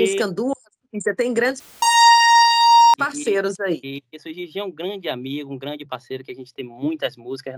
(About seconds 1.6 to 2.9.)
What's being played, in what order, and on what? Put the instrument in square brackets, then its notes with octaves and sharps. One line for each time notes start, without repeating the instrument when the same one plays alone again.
[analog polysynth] A#5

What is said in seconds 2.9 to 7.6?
parceiros e, aí. Isso, o Gigi é um grande amigo, um grande parceiro, que a gente tem muitas músicas,